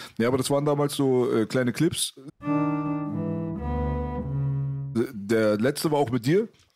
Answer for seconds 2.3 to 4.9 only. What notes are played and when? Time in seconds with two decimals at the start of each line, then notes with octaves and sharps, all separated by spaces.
2.43 D#3 D4
3.07 G#2 E3
3.56 D2 B3
4.22 C#3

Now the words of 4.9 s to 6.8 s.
Der letzte war auch mit dir.